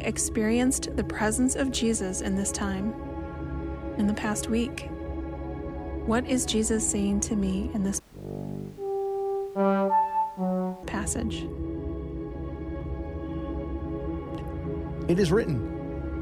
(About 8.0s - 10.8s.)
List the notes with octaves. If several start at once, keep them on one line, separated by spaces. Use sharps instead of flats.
G1
G4
G3
A5
F#3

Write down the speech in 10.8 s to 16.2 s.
passage? It is written,